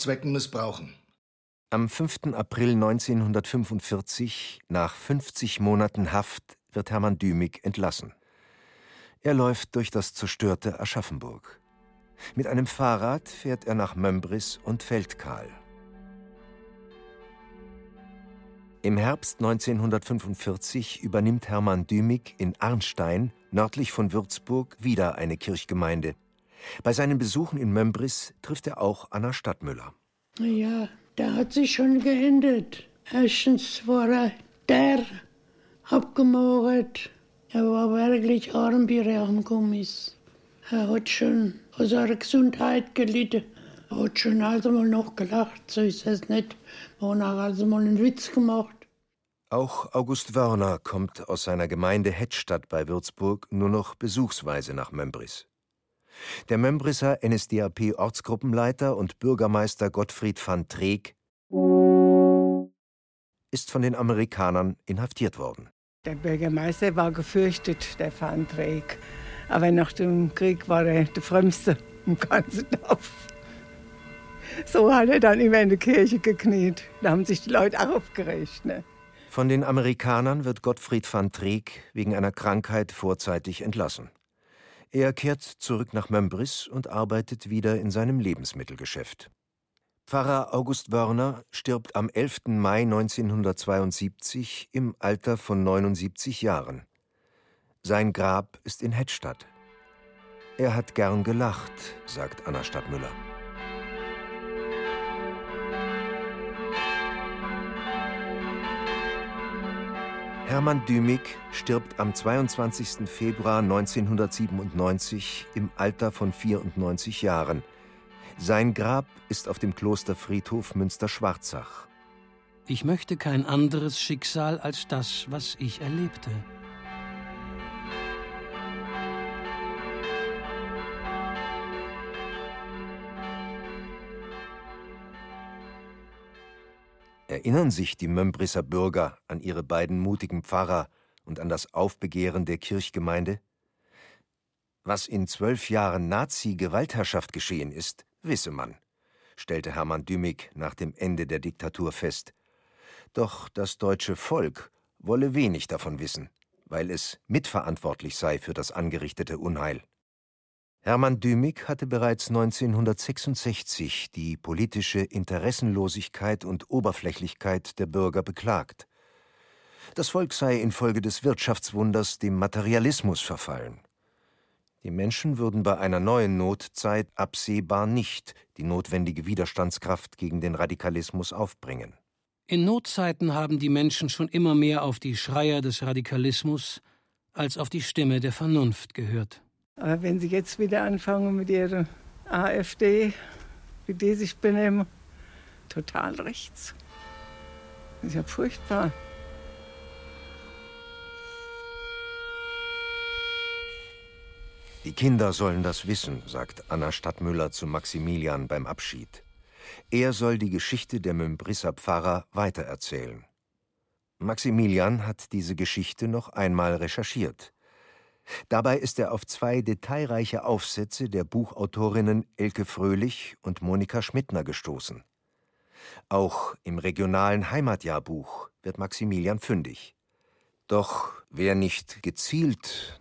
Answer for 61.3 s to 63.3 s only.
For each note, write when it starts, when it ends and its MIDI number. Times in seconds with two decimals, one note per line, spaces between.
61.54 62.60 54
61.54 62.60 61
61.54 62.60 66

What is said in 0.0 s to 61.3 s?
Zwecken missbrauchen. Am 5. April 1945, nach 50 Monaten Haft, wird Hermann Dümig entlassen. Er läuft durch das zerstörte Aschaffenburg. Mit einem Fahrrad fährt er nach Mömbris und Feldkahl. Im Herbst 1945 übernimmt Hermann Dümig in Arnstein, nördlich von Würzburg, wieder eine Kirchgemeinde. Bei seinen Besuchen in Mömbris trifft er auch Anna Stadtmüller. Ja, da hat sich schon geändert. Erstens war er der abgemagert. Er war wirklich arm, wie er angekommen ist. Er hat schon aus seiner Gesundheit gelitten. Er hat schon also mal noch gelacht, so ist es nicht. Er hat also mal einen Witz gemacht. Auch August Wörner kommt aus seiner Gemeinde Hettstadt bei Würzburg nur noch besuchsweise nach Mömbris. Der Mömbrisser NSDAP-Ortsgruppenleiter und Bürgermeister Gottfried van Treek